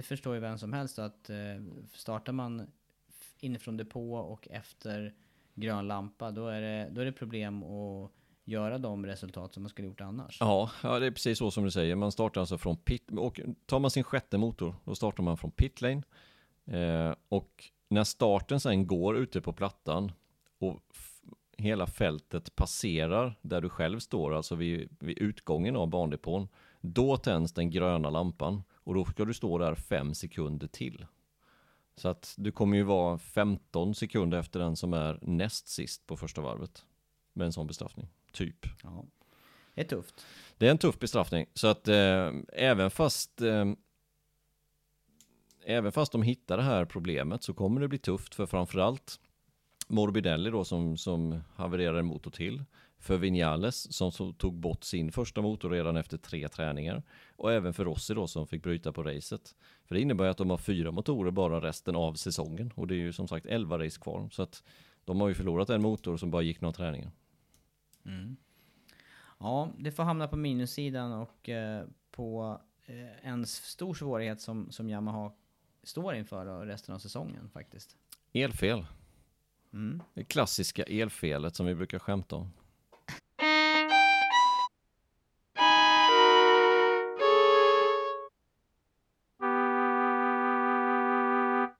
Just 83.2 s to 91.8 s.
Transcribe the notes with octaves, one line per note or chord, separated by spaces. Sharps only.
D#4
G5
B5
D#4 G#5 B5
F#4 A#4
G#4 A4 C#5
B3 G4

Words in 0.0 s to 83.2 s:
förstår ju vem som helst att eh, startar man inifrån depå och efter grön lampa, då är det, då är det problem att göra de resultat som man skulle gjort annars. Ja, ja, det är precis så som du säger. Man startar alltså från pit, och tar man sin sjätte motor, då startar man från pitlane. Eh, och när starten sen går ute på plattan och hela fältet passerar där du själv står, alltså vid, vid utgången av bandepån, då tänds den gröna lampan och då ska du stå där fem sekunder till. Så att du kommer ju vara 15 sekunder efter den som är näst sist på första varvet. Med en sån bestraffning, typ. Ja. Det är tufft. Det är en tuff bestraffning. Så att eh, även fast eh, Även fast de hittar det här problemet så kommer det bli tufft för framförallt Morbidelli då som, som havererade en motor till. För Vinales som tog bort sin första motor redan efter tre träningar. Och även för Rossi då som fick bryta på racet. För det innebär att de har fyra motorer bara resten av säsongen. Och det är ju som sagt elva race kvar. Så att de har ju förlorat en motor som bara gick några träningar. Mm. Ja, det får hamna på minussidan och eh, på eh, en stor svårighet som, som Yamaha står inför resten av säsongen faktiskt. Elfel. Mm. Det klassiska elfelet som vi brukar skämta om.